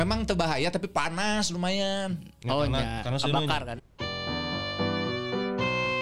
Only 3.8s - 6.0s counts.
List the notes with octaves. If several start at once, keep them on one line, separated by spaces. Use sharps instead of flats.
F1 D5
E2 D3
G1
G2 E3 B3
B2
G3 B3
B1 C5
B2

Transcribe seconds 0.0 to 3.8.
Memang teu bahaya tapi panas lumayan. Ya, oh karena- nya karena kebakar kan.